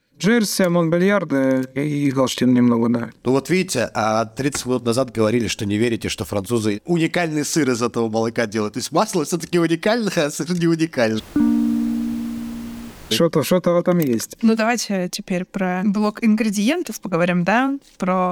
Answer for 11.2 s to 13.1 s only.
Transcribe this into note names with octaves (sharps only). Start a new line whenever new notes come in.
A#3 D4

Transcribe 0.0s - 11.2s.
Джерси, Монбельярда и Галштин немного, да. Ну вот видите, а 30 минут назад говорили, что не верите, что французы уникальный сыр из этого молока делают. То есть масло все-таки уникальное, а сыр не уникальный.